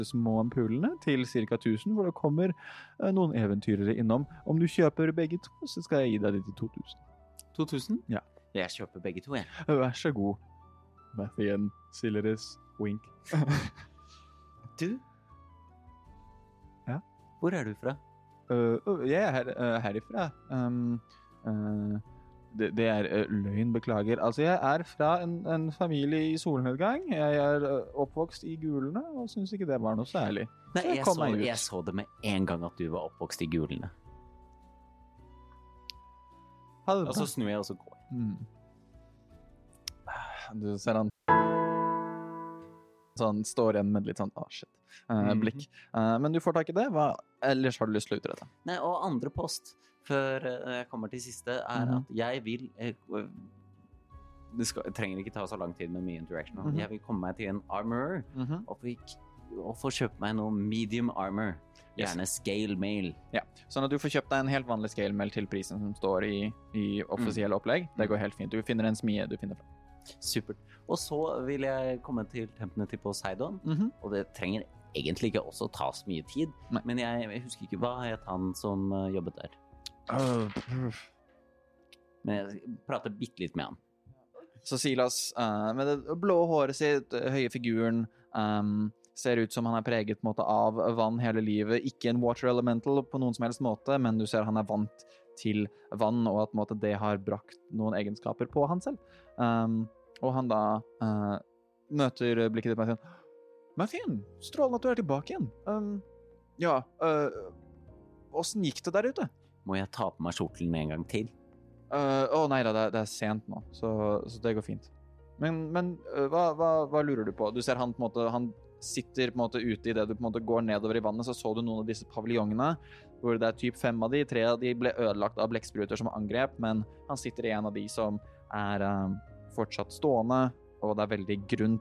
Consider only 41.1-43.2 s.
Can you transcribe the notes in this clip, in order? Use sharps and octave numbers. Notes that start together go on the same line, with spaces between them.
E3 A3 B4 A5 B5 G#6